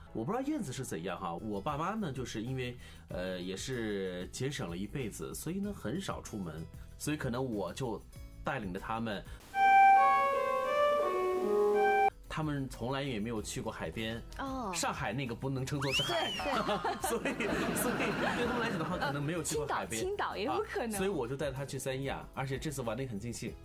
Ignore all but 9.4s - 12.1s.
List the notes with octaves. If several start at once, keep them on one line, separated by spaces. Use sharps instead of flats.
G5
C#5
C5
D5
F#4
G#3
G5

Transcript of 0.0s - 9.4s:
我不知道燕子是怎样哈，我爸妈呢，就是因为呃也是节省了一辈子，所以呢很少出门，所以可能我就带领着他们。